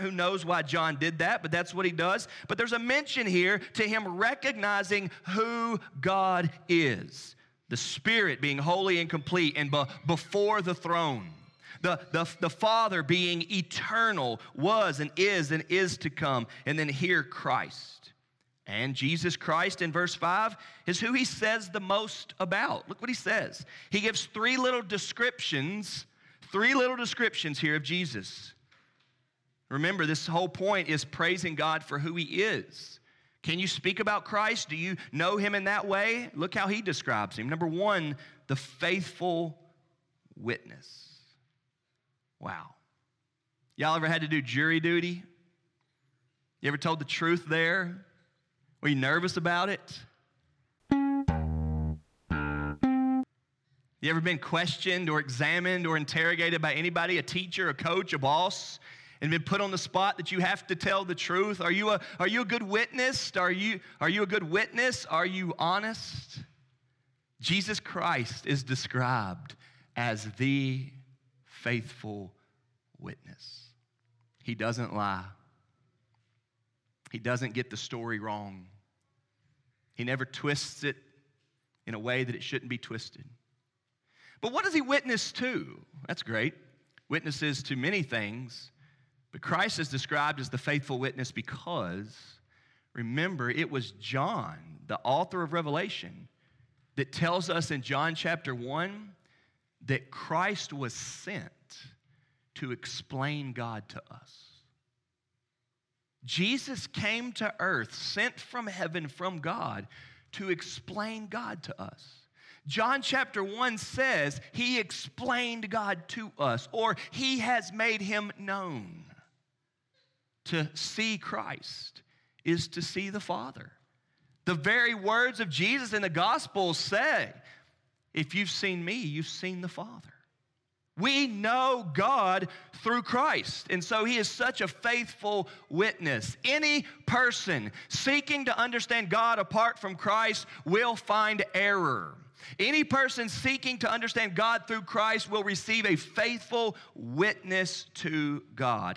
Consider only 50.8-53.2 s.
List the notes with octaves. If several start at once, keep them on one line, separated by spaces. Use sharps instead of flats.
C#4
D#2
D2
C4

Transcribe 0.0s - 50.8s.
Who knows why John did that, but that's what he does. But there's a mention here to him recognizing who God is the Spirit being holy and complete and be- before the throne. The, the, the Father being eternal, was and is and is to come. And then here, Christ. And Jesus Christ in verse 5 is who he says the most about. Look what he says. He gives three little descriptions, three little descriptions here of Jesus. Remember, this whole point is praising God for who he is. Can you speak about Christ? Do you know him in that way? Look how he describes him. Number one, the faithful witness. Wow. Y'all ever had to do jury duty? You ever told the truth there? Were you nervous about it?